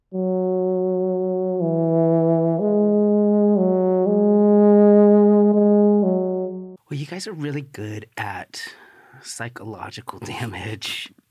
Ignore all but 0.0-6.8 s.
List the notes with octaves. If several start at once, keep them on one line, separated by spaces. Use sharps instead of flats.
F#3
E3
G#3
F#3
G#3
G#3
F#3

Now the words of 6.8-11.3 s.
Well, you guys are really good at psychological damage.